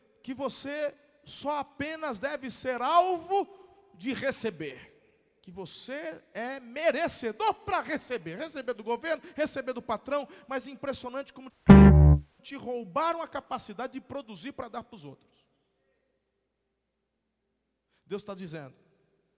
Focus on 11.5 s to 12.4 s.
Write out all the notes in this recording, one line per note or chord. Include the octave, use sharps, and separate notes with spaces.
D2 D3 G3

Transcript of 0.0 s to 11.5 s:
que você só apenas deve ser alvo de receber. Que você é merecedor para receber, receber do governo, receber do patrão, mas impressionante como